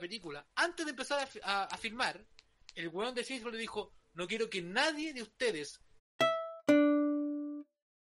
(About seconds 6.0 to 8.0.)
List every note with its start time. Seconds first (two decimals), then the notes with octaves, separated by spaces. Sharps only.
6.21 E5
6.69 D4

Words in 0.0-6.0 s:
película, antes de empezar a, a- a filmar, el weón de Facebook le dijo, no quiero que nadie de ustedes